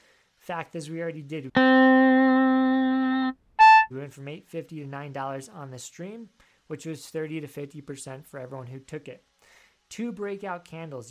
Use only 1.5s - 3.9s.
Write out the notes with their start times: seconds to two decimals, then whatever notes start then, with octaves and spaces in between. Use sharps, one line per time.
1.57 C4
3.60 A5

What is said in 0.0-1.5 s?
Fact is, we already did.